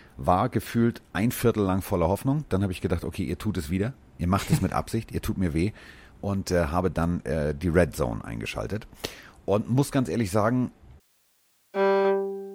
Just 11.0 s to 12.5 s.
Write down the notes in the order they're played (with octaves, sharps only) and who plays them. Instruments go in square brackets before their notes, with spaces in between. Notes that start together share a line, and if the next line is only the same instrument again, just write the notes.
[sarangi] G3